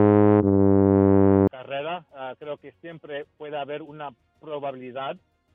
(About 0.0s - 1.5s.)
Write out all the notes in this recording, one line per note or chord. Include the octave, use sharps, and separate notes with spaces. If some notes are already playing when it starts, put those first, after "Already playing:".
Already playing: G#2
G2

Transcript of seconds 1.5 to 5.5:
carrera. creo que siempre puede haber una probabilidad.